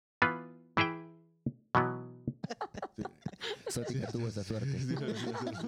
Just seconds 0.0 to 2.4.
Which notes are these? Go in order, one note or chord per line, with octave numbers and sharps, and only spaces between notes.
E3 B3 F4 B4
E3 E4 G#4 E5 G5
B2 E3 F#3 B3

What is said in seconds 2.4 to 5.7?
sí. Sótica tuvo esa suerte.